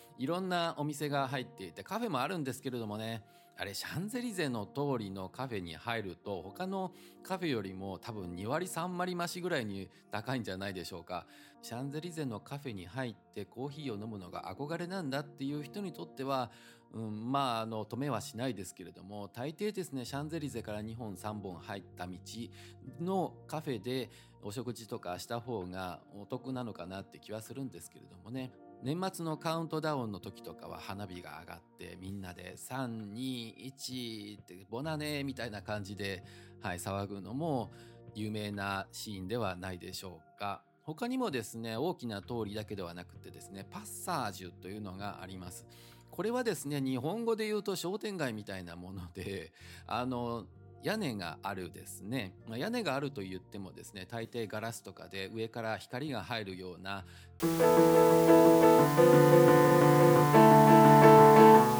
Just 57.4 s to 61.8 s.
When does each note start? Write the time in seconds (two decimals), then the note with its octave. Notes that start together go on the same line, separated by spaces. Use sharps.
57.42 E3
57.60 B3 E4 A4
57.77 E3
57.94 B3 E4 A4
58.10 E3
58.28 B3 E4 A4
58.45 E3
58.61 B3 E4 A4
58.79 D3
58.97 F3 B3
59.13 D3
59.30 F3 B3
59.48 D3
59.65 F3 B3
59.81 D3
59.99 F3 B3
60.16 D3
60.33 A3 E4 A4
60.51 D3
60.67 A3 E4 A4
60.84 D3
61.02 A3 E4 A4
61.18 D3
61.36 A3 E4 A4
61.54 B2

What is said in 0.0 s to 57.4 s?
いろんなお店が入っていてカフェもあるんですけれどもねあれシャンゼリゼの通りのカフェに入ると他の カフェよりも多分2割3割増しぐらいに高いんじゃないでしょうか。シャンゼリゼのカフェに入ってコーヒーを飲むのが憧れなんだっていう人にとっては、うん、まああの止めはしないですけれども大抵ですねシャンゼリゼから2本3本入った道 のカフェでお食事とかした方がお得なのかなって気はするんですけれどもね。年末のカウントダウンの時とかは花火が上がってみんなで321ってボナネみたいな感じで、はい、騒ぐのも有名なシーンではないでしょうか。他にもですね大きな通りだけではなくてですねパッサージュというのがあります。これはですね日本語で言うと商店街みたいなものであの屋根があるですね、まあ、屋根があると言ってもですね大抵ガラスとかで上から光が入るような